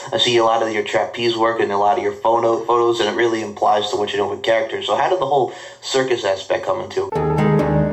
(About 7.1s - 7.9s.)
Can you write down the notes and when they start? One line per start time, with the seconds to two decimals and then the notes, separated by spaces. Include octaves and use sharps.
7.12 A4
7.15 D#2 G#4
7.30 A4
7.38 D#3 G#3
7.44 G#4
7.59 D#2 D4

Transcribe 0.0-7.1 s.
I see a lot of your trapeze work and a lot of your photo photos, and it really implies to what you're doing with characters. So, how did the whole circus aspect come into it?